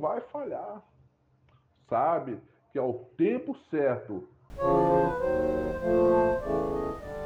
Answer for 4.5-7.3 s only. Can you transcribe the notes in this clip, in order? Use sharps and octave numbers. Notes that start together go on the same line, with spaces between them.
E2 C#3 F3 C#5
D5
C5
B4
D#2 D#3 F#3 C5
A#2 F3 A3 C5
E2 C#3 E3 A3 D5
D#5
D3 G3 D5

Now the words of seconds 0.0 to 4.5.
vai falhar. Sabe que ao tempo certo